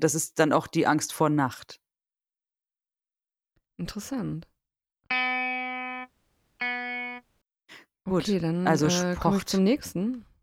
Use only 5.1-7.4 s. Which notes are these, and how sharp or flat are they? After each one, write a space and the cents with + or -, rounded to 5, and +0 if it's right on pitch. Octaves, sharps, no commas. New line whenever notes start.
B3 +45
B3 -10